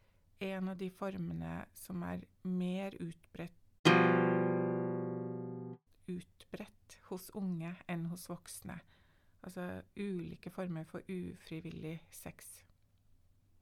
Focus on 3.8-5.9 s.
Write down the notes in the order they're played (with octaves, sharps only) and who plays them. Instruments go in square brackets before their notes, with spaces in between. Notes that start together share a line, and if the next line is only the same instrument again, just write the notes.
[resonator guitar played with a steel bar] B2 F3 G3